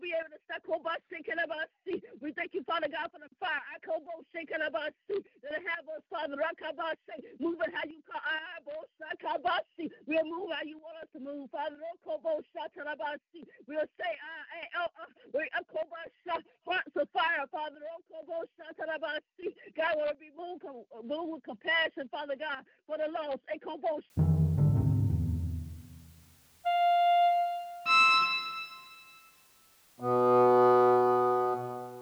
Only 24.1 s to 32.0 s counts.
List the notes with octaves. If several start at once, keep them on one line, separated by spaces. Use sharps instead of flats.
F2 D#3 E3
A#1 G#2 D3 D#3
D2 G#2 C3
E2
F5
C6 E6
B2 B3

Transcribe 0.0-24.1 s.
be able to stay. We thank you, Father God, for the fire. That have us, Father, moving how you call. We'll move how you want us to move, Father. We'll say, hearts of fire, Father. God, will be moved, moved with compassion, Father God, for the lost.